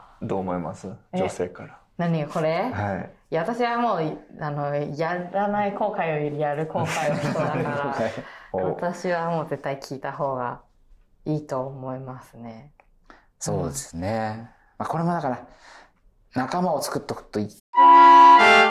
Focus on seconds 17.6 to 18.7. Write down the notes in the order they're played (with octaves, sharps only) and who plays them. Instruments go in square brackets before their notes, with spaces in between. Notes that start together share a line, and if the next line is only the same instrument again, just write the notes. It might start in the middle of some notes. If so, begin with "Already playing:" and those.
[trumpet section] C#4 F4 B5
G#3 A3 G4 F5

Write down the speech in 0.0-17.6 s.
どう思います？女性から。何がこれ？はい。いや、私はもう、あの、やらない後悔よりやる後悔の人だから、お 私はもう絶対聞いた方がいいと思いますね。そうですね。まあこれもだから、仲間を作っとくといい。